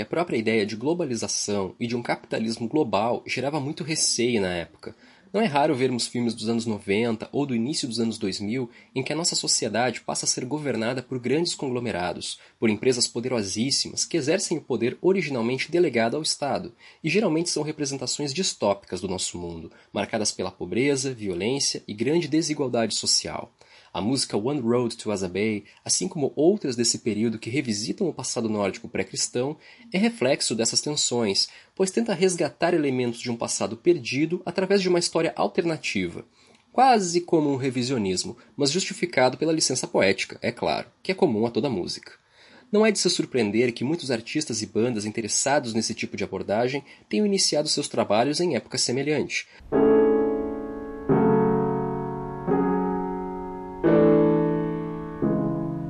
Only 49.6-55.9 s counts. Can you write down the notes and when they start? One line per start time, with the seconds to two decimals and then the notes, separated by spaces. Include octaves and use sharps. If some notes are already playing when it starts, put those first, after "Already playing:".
49.72 D3 A3 C#4 E4 G#4
51.09 C#3 F#3 A3
52.47 F#3 C#4 G#4
53.84 E3 A3 D4
55.22 C#3 E3 G#3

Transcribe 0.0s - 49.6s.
a própria ideia de globalização e de um capitalismo global gerava muito receio na época. Não é raro vermos filmes dos anos 90 ou do início dos anos 2000 em que a nossa sociedade passa a ser governada por grandes conglomerados, por empresas poderosíssimas que exercem o poder originalmente delegado ao Estado, e geralmente são representações distópicas do nosso mundo, marcadas pela pobreza, violência e grande desigualdade social. A música One Road to Asa Bay, assim como outras desse período que revisitam o passado nórdico pré-cristão, é reflexo dessas tensões, pois tenta resgatar elementos de um passado perdido através de uma história alternativa. Quase como um revisionismo, mas justificado pela licença poética, é claro, que é comum a toda música. Não é de se surpreender que muitos artistas e bandas interessados nesse tipo de abordagem tenham iniciado seus trabalhos em época semelhante,